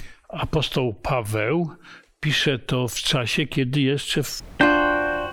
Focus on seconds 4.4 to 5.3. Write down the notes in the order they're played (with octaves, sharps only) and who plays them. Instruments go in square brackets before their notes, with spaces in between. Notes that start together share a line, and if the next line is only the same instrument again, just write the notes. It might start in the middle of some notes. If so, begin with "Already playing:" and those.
[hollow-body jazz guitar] D4 F4 [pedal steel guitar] F#4 C5 G5